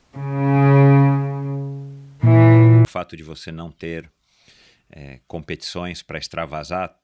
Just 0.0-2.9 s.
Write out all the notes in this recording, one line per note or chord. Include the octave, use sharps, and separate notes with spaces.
C#3
A#2 E3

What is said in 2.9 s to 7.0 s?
fato de você não ter é, competições para extravasar,